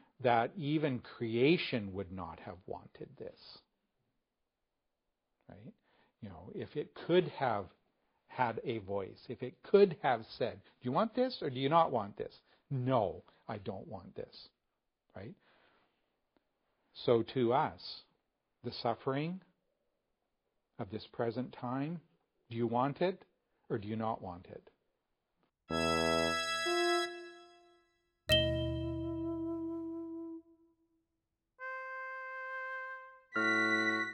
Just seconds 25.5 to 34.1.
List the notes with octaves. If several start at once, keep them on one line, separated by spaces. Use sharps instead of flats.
E2 E5 E6 G#6
F4
D#2 B2 A3 E4 D#5 E7 G7
C5
A2 F#4 F6 B6